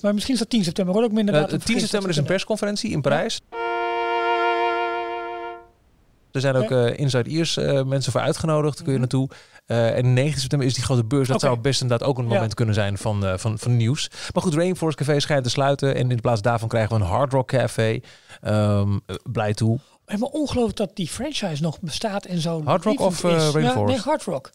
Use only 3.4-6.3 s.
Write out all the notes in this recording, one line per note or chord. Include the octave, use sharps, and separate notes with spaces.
F4 A#4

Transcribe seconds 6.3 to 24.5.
Er zijn ook eh, Inside Ears mensen voor uitgenodigd. Kun je Mhm. naartoe. Eh, en 19 september is die grote beurs. Dat zou best inderdaad ook een Ja. moment kunnen zijn van, eh, van, van nieuws. Maar goed, Rainforest Café schijnt te sluiten. En in plaats daarvan krijgen we een Hard Rock Café. Ehm, eh, blij toe. Helemaal ongelooflijk dat die franchise nog bestaat en zo. Hard Rock of, eh, is. Ja, Rainforest? nee, Hard Rock.